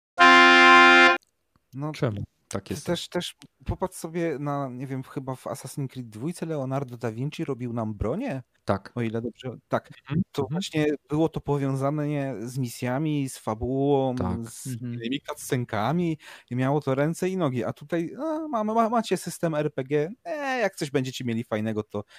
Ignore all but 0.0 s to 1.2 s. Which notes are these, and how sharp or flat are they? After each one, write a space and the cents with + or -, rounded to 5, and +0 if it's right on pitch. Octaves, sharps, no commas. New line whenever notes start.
C4 +0 F4 +0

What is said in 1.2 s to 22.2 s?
No, Czemu? Tak jest. Też, też popatrz sobie na, nie wiem, chyba w Assassin's Creed 2 Leonardo da Vinci robił nam bronię. Tak. O ile dobrze. Tak. Mhm. To mhm. właśnie było to powiązane z misjami, z fabułą, tak. z mhm. tymi cutscenkami i miało to ręce i nogi. A tutaj no, ma, ma, macie system RPG. E, jak coś będziecie mieli fajnego, to